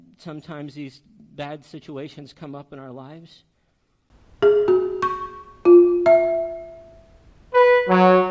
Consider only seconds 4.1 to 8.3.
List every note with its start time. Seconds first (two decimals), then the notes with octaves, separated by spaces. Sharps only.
4.43 G#4
4.68 F#4
5.02 C#6
5.65 F4
6.06 E5
7.54 B4
7.89 F#3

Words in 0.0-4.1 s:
sometimes these bad situations come up in our lives.